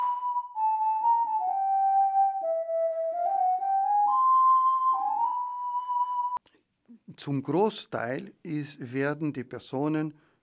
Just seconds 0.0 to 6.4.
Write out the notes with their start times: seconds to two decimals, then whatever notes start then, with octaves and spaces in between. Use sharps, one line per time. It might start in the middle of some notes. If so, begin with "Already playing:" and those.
Already playing: B5
0.56 A5
0.79 A5
1.02 A#5
1.26 A5
1.40 F#5
1.48 G5
2.43 E5
2.67 E5
2.90 E5
3.13 F5
3.26 G5
3.37 F#5
3.60 G5
3.84 G#5
4.07 C6
4.94 G5
5.01 G#5
5.09 A5
5.17 A#5
5.24 B5